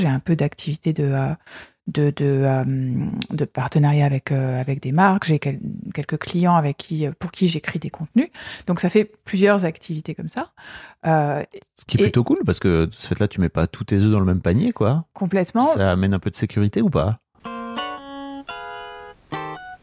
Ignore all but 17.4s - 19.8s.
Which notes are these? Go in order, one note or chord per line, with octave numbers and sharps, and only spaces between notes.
A#3 C5
D4 A4 B4 C#5 F#5
C#4
G#4 B4 F5
D#3 G4 A4 C5
F#5 F#6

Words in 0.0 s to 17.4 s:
J'ai un peu d'activités de, euh, de, de, euh, de partenariat avec, avec des marques. J'ai quel- quelques clients avec qui, pour qui j'écris des contenus. Donc, ça fait plusieurs activités comme ça. Ce qui est Et- plutôt cool parce que de ce fait-là, tu mets pas tous tes œufs dans le même panier, quoi. complètement. Ça amène un peu de sécurité ou pas?